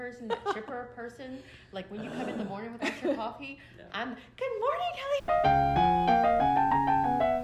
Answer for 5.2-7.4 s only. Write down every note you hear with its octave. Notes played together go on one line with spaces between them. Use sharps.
D#5 F5
C#2 F5 G5
F3 F#5 G#5
A#3 F5 G5
D#5 F5
C#3 F#5 G#5
G5 A5
C#3 G#5 A#5
G5 A5
B3 F#5 G#5
E5 F#5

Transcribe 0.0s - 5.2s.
person, that chipper person. Like when you come in the morning without your coffee, Yeah. I'm. Good morning, Kelly.